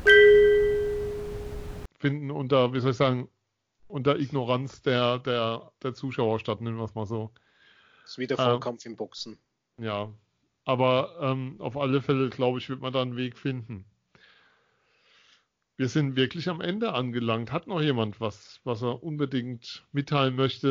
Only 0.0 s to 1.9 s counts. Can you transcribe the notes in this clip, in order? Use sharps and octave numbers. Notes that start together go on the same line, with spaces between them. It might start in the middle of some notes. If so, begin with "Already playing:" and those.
G#4 G6 B6 G7